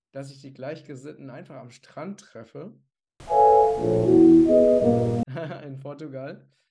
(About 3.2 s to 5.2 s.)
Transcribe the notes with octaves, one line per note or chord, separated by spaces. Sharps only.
A4 B4 C#5 E5 F5 G#5
A#1 A2
E2 E4 F#4
B3 G#4 B4 D#5
G2 A#2 A#3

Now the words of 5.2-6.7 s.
in Portugal,